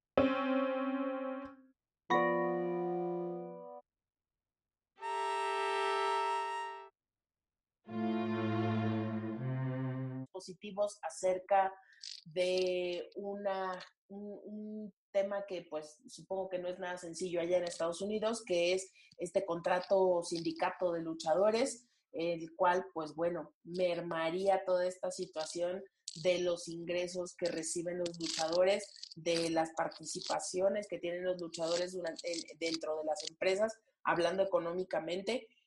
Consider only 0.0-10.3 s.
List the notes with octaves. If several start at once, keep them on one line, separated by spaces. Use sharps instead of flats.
C4 C#4
F3 B3 D5 B5 C#6 A#6
G4 A4 E5 A#5
A2 A3 F4
C3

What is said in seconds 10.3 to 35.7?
positivos acerca de una, un, un tema que pues supongo que no es nada sencillo allá en Estados Unidos, que es este contrato sindicato de luchadores, el cual pues bueno, mermaría toda esta situación de los ingresos que reciben los luchadores, de las participaciones que tienen los luchadores durante, dentro de las empresas, hablando económicamente,